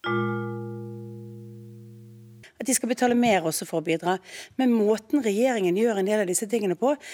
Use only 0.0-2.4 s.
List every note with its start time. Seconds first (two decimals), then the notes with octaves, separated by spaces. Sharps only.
0.04 A#2 G#3 F4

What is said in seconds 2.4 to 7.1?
At de skal betale mer også for å bidra. Men måten regjeringen gjør en del av disse tingene på,